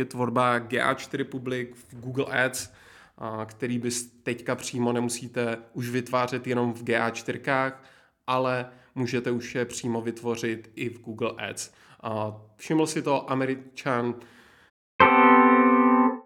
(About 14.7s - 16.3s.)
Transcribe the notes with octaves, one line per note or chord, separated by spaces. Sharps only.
B3 C4 G4 A4 C5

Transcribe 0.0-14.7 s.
tvorba GA4 Public v Google Ads, který bys teďka přímo nemusíte už vytvářet jenom v GA4, ale můžete už je přímo vytvořit i v Google Ads. Všiml si to američan